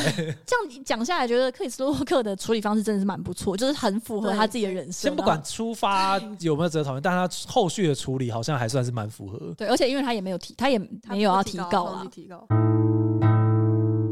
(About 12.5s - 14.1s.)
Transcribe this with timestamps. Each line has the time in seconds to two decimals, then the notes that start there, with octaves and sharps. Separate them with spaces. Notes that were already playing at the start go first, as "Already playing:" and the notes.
Already playing: A2 A3 D#4
13.22 A2 A3 D#4